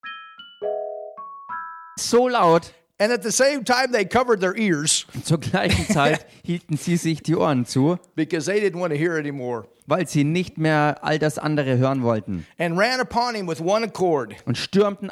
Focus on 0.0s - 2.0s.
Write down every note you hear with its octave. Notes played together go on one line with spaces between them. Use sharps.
E6 G#6 A#6 D#7 G7
F6 F#7
G#4 B4 D#5 E5 F#5
C#6
B5 E6 F6 G6 G#6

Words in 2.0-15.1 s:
so laut, And at the same time, they covered their ears zur gleichen Zeit hielten sie sich die Ohren zu, because they didn't want to hear anymore weil sie nicht mehr all das andere hören wollten. and ran upon him with one accord Und stürmten